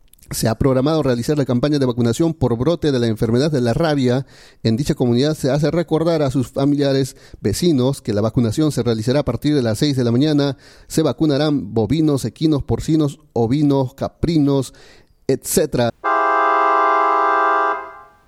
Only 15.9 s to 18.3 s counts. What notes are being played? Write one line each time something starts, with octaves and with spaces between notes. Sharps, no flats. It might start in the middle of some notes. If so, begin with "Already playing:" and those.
E4 G4 G#4 C5 F5